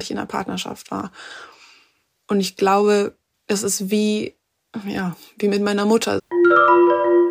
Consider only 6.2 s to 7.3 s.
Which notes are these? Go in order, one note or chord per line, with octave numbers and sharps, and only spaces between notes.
F4
F6
B4 D5 E6
D6
F4 B5
B4 D5
F4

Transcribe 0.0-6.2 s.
ich in einer Partnerschaft war. Und ich glaube, es ist wie ja, wie mit meiner Mutter.